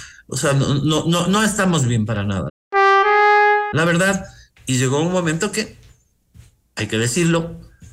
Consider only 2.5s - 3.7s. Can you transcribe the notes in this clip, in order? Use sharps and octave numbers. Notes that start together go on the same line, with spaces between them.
G4
G#4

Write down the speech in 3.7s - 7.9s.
La verdad, y llegó un momento que, hay que decirlo,